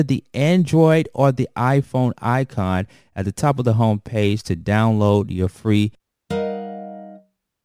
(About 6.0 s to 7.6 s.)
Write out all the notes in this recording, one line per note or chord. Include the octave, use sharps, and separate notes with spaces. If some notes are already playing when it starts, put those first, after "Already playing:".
G3 D#4 A#4 D#5 F5 F#5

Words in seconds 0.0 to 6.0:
the Android or the iPhone icon at the top of the homepage to download your free